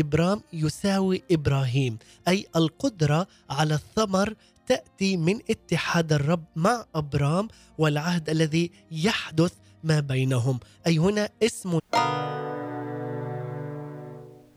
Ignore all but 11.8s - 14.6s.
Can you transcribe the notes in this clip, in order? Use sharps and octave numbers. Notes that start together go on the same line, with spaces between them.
B2 D3 B3 A#4 F5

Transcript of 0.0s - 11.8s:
إبرام يساوي إبراهيم أي القدرة على الثمر تأتي من اتحاد الرب مع أبرام والعهد الذي يحدث ما بينهم. أي هنا اسم